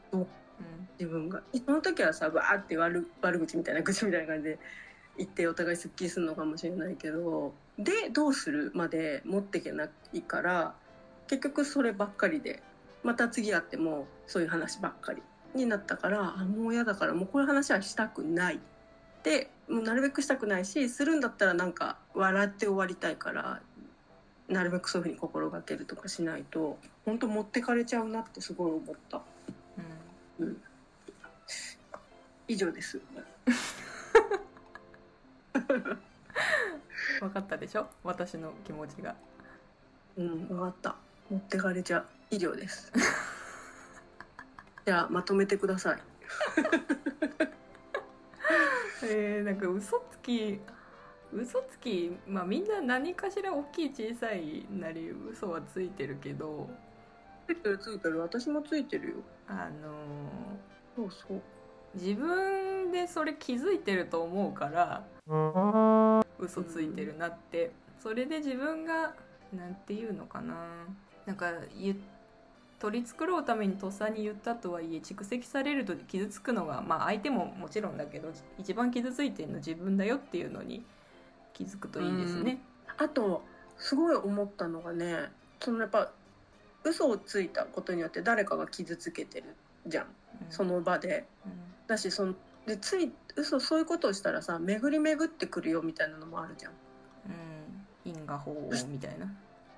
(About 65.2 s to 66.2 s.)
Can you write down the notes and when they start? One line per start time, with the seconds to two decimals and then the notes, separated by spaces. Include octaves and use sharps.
65.29 D#3
65.55 F#3
65.64 G#3
65.72 A3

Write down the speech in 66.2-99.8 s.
嘘ついてるなって、それで自分がなんていうのかななんかゆ取り繕うためにとっさに言ったとはいえ蓄積されると傷つくのがまあ相手ももちろんだけど一番傷ついてるの自分だよっていうのに気づくといいですね。あと、すごい思ったのがね、そのやっぱ、嘘をついたことによって誰かが傷つけてるじゃん。うんその場で。うんだし、その、で、つい、嘘、そういうことをしたらさ、巡り巡ってくるよみたいなのもあるじゃん。うん、因果法王みたいな。